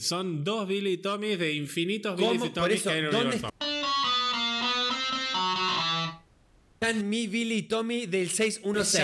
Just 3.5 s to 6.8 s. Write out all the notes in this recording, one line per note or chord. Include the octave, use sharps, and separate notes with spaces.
D4
C#4
B3
A#3
B3
C4
C4
F#3
F#3
F3
E3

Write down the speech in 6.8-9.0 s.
están mi Billy Tommy del 616?